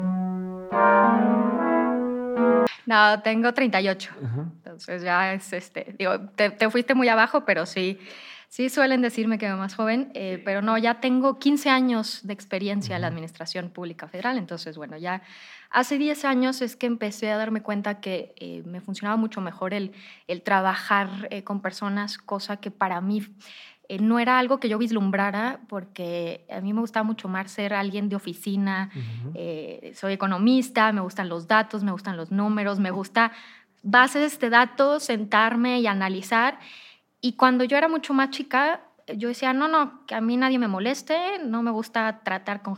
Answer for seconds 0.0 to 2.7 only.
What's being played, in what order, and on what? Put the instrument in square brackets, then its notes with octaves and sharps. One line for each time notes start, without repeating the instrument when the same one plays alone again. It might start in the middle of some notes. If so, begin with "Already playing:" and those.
Already playing: [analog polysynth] F#3
[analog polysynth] G#3 [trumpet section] F4 A#4 D5 G5
[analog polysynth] A3
A3
A#3
B3
[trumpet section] A3 C#4 E4
[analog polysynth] A#3 [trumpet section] E4 G#4 B4
[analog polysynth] G#3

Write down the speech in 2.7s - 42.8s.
No, tengo 38. Entonces ya es, este, digo, te, te, fuiste muy abajo, pero sí, sí suelen decirme que más joven, eh, pero no, ya tengo 15 años de experiencia en la Administración Pública Federal, entonces bueno, ya hace 10 años es que empecé a darme cuenta que eh, me funcionaba mucho mejor el, el trabajar eh, con personas, cosa que para mí eh, no era algo que yo vislumbrara porque a mí me gustaba mucho más ser alguien de oficina, eh, soy economista, me gustan los datos, me gustan los números, me gusta bases de datos, sentarme y analizar. Y cuando yo era mucho más chica, yo decía, no, no, que a mí nadie me moleste, no me gusta tratar con